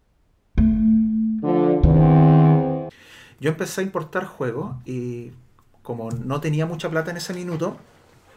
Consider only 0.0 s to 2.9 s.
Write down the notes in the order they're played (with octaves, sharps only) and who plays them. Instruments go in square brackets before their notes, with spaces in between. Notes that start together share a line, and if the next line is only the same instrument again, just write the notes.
[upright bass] A3
[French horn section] D3 F3
[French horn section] E2 C4 [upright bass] D#3